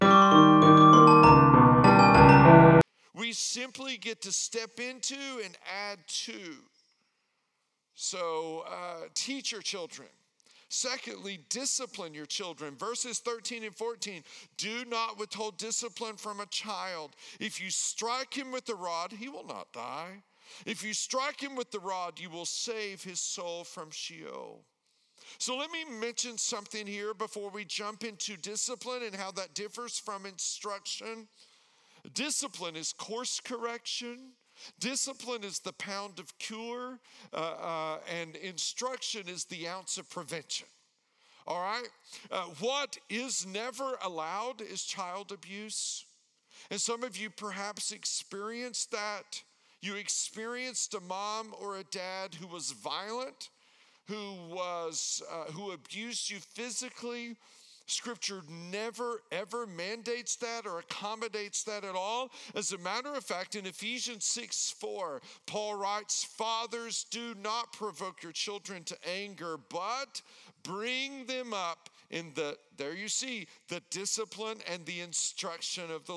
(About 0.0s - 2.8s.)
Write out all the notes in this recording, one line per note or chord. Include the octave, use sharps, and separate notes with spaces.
G3 D6
C#6
C6
D#3 C#6
D#3 D6
D6
A#3 C6
A5
C#2 A#5
B2
G3 A5
G#5
C#2 A5
A#5
E3